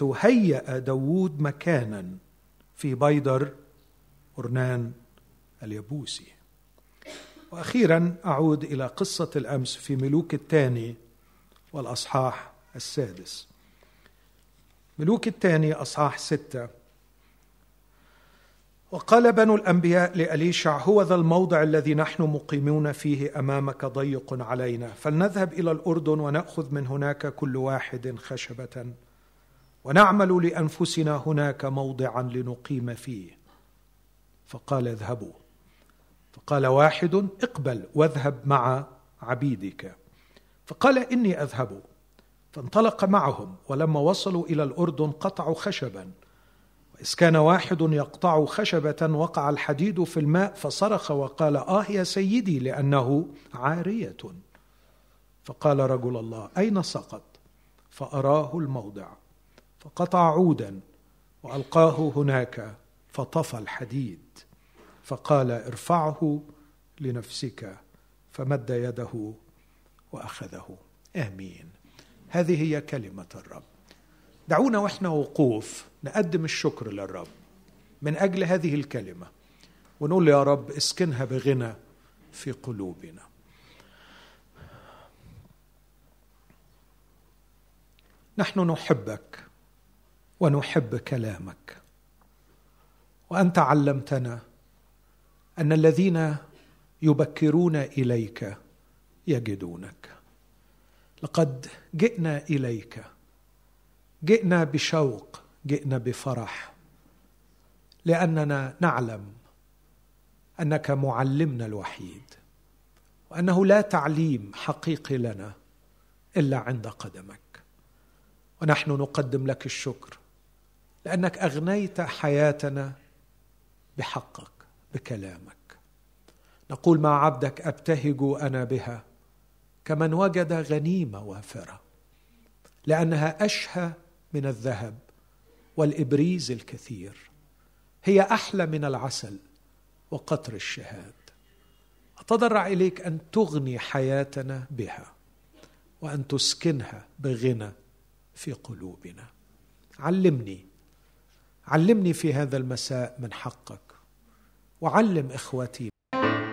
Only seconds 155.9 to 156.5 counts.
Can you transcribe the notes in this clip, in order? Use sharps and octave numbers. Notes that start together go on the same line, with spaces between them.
C4
A2 D4